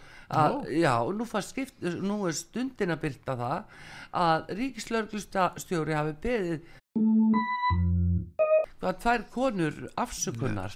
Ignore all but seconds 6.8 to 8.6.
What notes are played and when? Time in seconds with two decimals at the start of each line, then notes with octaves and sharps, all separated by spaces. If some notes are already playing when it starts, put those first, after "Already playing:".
6.96 A3
7.34 B5
7.70 F2
8.39 D#5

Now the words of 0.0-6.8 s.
að, já, og nú, skipt, nú er stundina byrta það að ríkislörglustjóri hafi beðið